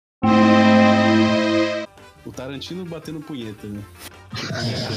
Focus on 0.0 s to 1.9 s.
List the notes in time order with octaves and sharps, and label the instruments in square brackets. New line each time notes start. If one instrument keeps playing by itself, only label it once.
[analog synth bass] G#2 [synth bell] A3 [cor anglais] C4 [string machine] E4 C5 D#5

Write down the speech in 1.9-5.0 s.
O Tarantino batendo punheta, né?